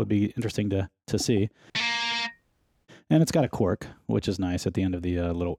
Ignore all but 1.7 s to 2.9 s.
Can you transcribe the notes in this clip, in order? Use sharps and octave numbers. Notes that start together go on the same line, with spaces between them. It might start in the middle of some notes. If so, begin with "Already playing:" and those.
A3
A#3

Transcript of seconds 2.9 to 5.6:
And it's got a cork, which is nice at the end of the uh, little